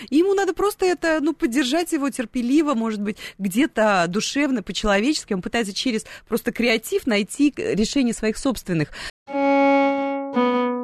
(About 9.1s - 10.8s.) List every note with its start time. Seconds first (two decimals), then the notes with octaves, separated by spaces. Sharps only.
9.32 C#4
10.34 B3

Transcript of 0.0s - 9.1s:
И ему надо просто это, ну, поддержать его терпеливо, может быть, где-то душевно, по-человечески, он пытается через просто креатив найти решение своих собственных